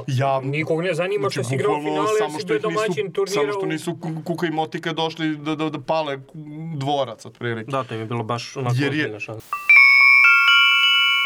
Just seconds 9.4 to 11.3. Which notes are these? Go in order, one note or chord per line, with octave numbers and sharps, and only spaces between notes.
D6
D7
C#6 C#7
C#6
F6 E7
F6 F#7
F6
F#7
F6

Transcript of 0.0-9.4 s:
Ja- Nikog ne zanima što si igrao bukvalno, finale, jer samo si što bio ih nisu, domaćin turnira. samo što nisu Ku- Kuka i Motika došli da, da, da pale dvorac, otprilike. Da, to im je bilo baš onako jer je, šansa.